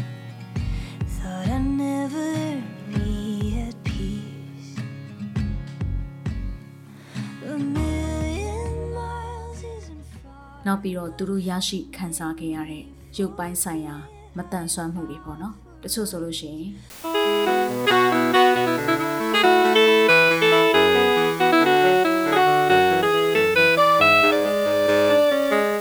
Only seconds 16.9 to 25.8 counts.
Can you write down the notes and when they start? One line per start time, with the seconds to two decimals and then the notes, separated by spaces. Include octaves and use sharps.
17.03 E4
17.13 G#4
17.25 G#3
17.46 B3 F#4
17.68 B2
17.86 G#4
17.90 B2 F#4
18.11 B3 E4
18.33 B3 F#4
18.55 B2 F#4
18.65 E4
18.76 D3
18.87 E4
18.98 E4
19.20 A3
19.34 G#4
19.42 E4 F#4
19.63 A3
19.75 A4
19.85 E4
20.07 E3 B4
20.29 E3
20.40 A4
20.51 E4
20.73 F#2 G#4
20.94 B3
21.16 E3
21.38 B3 F#4
21.52 E4
21.60 D3
21.66 F#4
21.81 F#3
22.03 F#3 E4
22.26 D3
22.31 G#4
22.36 F#4
22.46 D3
22.68 F#2 F#4
22.90 E3
23.01 G#4
23.12 E3
23.34 F#2 A4
23.56 E3 B4
23.77 E3 D5
23.99 G#2 E5
24.22 G#2
24.32 D5
24.43 G#3
24.64 G#2
24.87 G#2
25.08 D4
25.30 C#4
25.51 G#3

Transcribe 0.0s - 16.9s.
နောက်ပြီးတော့သူတို့ရရှိခံစားခဲ့ရတဲ့ရုပ်ပိုင်းဆိုင်ရာမတန်ဆွမ်းမှုတွေပေါ့နော်တချို့ဆိုလို့ရှိရင်